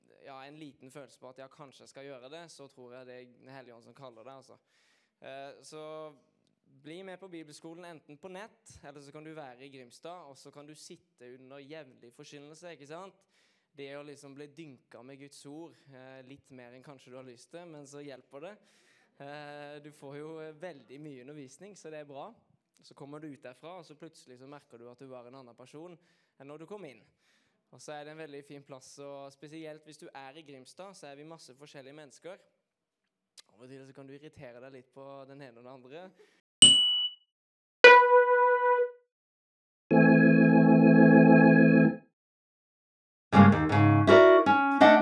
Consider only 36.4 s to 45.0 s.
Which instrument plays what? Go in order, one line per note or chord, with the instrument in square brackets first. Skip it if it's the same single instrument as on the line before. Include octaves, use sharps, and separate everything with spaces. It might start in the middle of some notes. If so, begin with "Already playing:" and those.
[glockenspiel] F#7
[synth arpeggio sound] B4
[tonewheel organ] E3 A3 C4 G#5
[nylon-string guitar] G2 C#3 G3 G#3 A#3
D#2
G#2 C#3
E4 F#4 A#4 D5
C#4
A3 D4 D#5 F#5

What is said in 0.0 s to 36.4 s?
ja, en liten følelse på at ja, kanskje jeg skal gjøre det, så tror jeg det er Den hellige ånd som kaller det. altså. Eh, Så bli med på bibelskolen enten på nett, eller så kan du være i Grimstad, og så kan du sitte under jevnlig forkynnelse. ikke sant? Det å liksom bli dynka med Guds ord, eh, litt mer enn kanskje du har lyst til, men så hjelper det. Eh, Du får jo eh, veldig mye undervisning, så det er bra. Så kommer du ut derfra, og så plutselig så merker du at du var en annen person enn når du kom inn. Og så er det en veldig fin plass, og spesielt hvis du er i Grimstad, så er vi masse forskjellige mennesker. Av og til så kan du irritere deg litt på den ene og den andre.